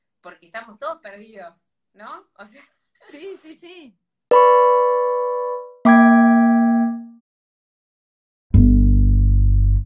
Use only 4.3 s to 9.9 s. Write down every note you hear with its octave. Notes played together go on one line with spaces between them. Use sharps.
B4 D5 B5 C#6
A#3 E5 G5 D6 G#6
G1